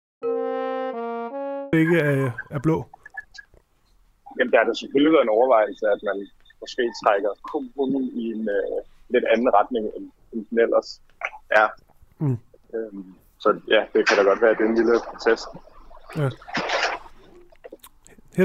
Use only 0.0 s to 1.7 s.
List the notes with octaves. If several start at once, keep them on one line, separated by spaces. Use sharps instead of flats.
C4 A#4
A#3
C#4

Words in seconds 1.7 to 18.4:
ikke er, er blå? Jamen, der er der selvfølgelig været en overvejelse, at man måske trækker kompromis i en øh, lidt anden retning, end, end den ellers er. Mm. Øhm, så ja, det kan da godt være, at det er en lille proces. Ja. Her